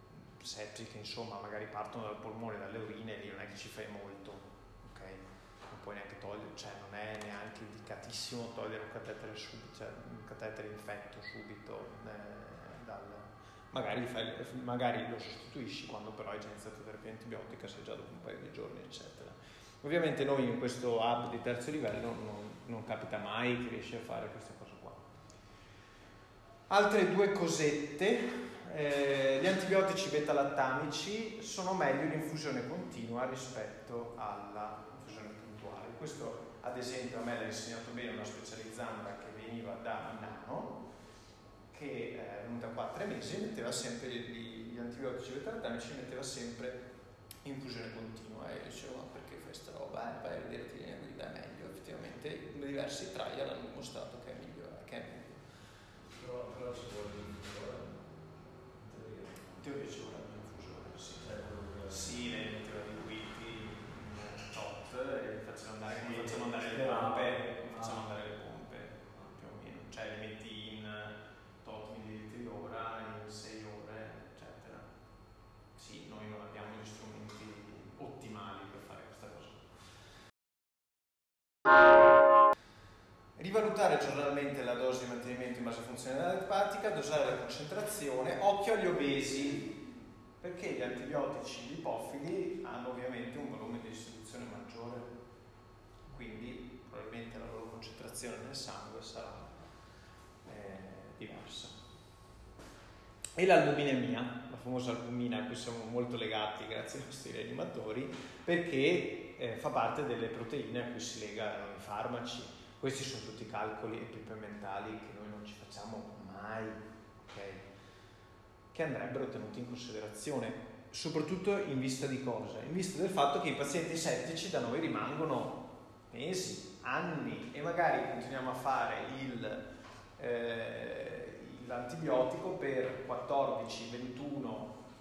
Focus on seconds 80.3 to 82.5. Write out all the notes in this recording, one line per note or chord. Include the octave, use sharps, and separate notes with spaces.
C#4 D#4 F4 G#4
F4 F5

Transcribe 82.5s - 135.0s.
Rivalutare giornalmente la dose di mantenimento in base a funzionalità epatica, dosare la concentrazione, occhio agli obesi, perché gli antibiotici lipofili hanno ovviamente un volume di distribuzione maggiore, quindi probabilmente la loro concentrazione nel sangue sarà eh, diversa. E l'albuminemia, la famosa albumina a cui siamo molto legati grazie ai nostri rianimatori, perché eh, fa parte delle proteine a cui si legano i farmaci. Questi sono tutti calcoli epipementali che noi non ci facciamo mai, ok? Che andrebbero tenuti in considerazione, soprattutto in vista di cosa? In vista del fatto che i pazienti settici da noi rimangono mesi, anni e magari continuiamo a fare il, eh, l'antibiotico per 14, 21,